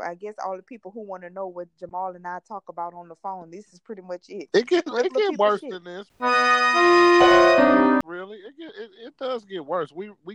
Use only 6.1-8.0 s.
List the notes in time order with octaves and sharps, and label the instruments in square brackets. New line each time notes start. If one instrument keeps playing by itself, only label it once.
[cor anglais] B3 [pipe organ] D#5 D#6
[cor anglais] F4
[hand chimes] C5 C#5 E5 [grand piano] F#5
[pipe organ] G3 [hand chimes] C4 [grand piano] D4 [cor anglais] D#4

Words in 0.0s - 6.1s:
I guess all the people who want to know what Jamal and I talk about on the phone. This is pretty much it. It gets it get worse shit. than this,